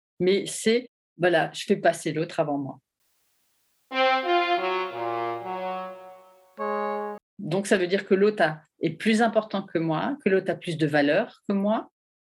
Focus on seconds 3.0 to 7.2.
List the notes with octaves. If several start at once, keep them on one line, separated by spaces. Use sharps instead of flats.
C4
F4
F#3
A#2
F#3
G#3 C#5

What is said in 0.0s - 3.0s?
Mais c'est voilà, je fais passer l'autre avant moi.